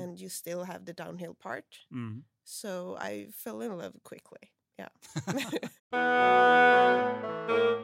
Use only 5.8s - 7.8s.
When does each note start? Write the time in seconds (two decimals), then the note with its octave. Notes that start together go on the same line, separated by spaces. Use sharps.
5.93 E2 B3
6.19 B2 F#3 A3
6.45 E2
6.71 B2 F#3 A3
6.97 A2
7.23 E3 A3
7.48 A2 A#3